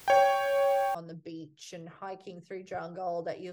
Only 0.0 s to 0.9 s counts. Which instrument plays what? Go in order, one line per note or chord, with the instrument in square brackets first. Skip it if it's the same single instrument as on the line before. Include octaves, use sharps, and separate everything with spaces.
[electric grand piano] C#5 G5